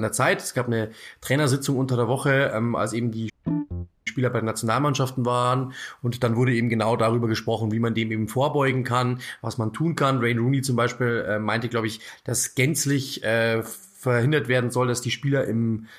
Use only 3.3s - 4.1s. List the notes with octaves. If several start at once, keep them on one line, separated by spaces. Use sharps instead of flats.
E3 B3 D4
F2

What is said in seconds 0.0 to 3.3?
der Zeit. Es gab eine Trainersitzung unter der Woche, ähm, als eben die